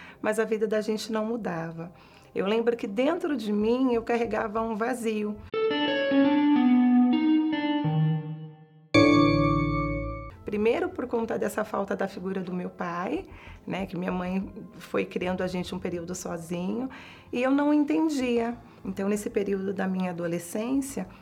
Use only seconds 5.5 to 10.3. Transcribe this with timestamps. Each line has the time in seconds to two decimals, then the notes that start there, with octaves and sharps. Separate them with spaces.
5.54 A4
5.71 D4
5.88 C#5
6.11 C#4
6.24 D4
6.56 B3
7.13 D#4
7.53 D4
7.84 D#3
8.94 A1 D3 E3 C#5 D6 C#7